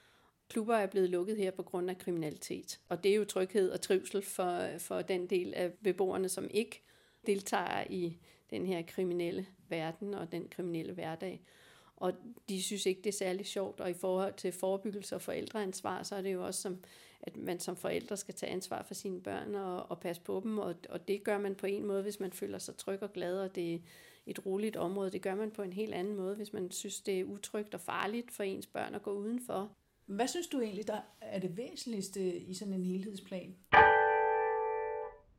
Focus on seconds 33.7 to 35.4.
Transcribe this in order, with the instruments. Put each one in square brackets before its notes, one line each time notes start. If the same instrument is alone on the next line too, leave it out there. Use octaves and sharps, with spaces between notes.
[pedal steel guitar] G#4 A4 B4 D5 G5